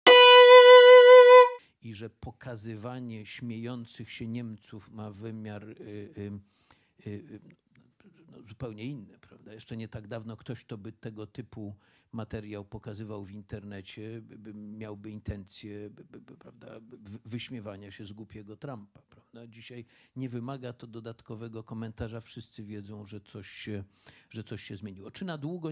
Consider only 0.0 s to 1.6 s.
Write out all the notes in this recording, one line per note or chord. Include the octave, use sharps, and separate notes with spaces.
B4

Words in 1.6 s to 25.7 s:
i że pokazywanie śmiejących się Niemców ma wymiar no, zupełnie inne, prawda? Jeszcze nie tak dawno ktoś, kto by tego typu materiał pokazywał w internecie, by, by miałby intencję, by, prawda, wyśmiewania się z głupiego Trumpa, prawda? Dzisiaj nie wymaga to dodatkowego komentarza. Wszyscy wiedzą, że coś się, że coś się zmieniło. Czy na długo?